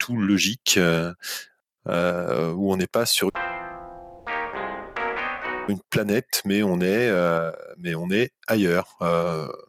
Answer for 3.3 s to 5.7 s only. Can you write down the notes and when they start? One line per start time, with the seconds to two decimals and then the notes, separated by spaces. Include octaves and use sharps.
3.35 E3 F3 C4 C5
4.27 A#3 D#4 G4 C#5
4.53 C2 F2 C3 G#3
4.96 B2 F#3 A#3 C#4 E4 A#4
5.16 B3 C4 D4 C#5 D#5 G5
5.42 B1 E3 D#4 F#4 F#5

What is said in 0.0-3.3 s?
tout logique. où on n'est pas sur